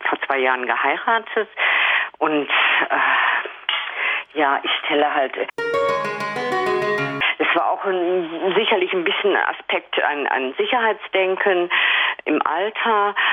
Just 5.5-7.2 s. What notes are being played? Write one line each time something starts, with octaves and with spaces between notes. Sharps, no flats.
A#4
C#5
G#3
G#3
G#3
B3
F#4
G#3
G#3
C#3